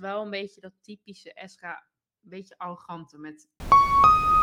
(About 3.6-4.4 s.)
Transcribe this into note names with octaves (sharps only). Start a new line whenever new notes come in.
C#6
D#6